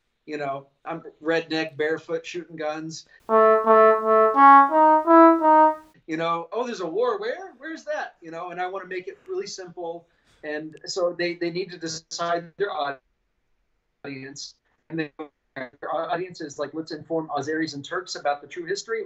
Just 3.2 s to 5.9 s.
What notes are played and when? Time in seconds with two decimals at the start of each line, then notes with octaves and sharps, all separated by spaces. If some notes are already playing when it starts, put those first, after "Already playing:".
3.29 A3
3.66 A3
4.01 A3
4.36 C#4
4.71 D#4
5.06 E4
5.41 D#4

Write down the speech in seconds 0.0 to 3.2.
You know, I'm redneck, barefoot, shooting guns.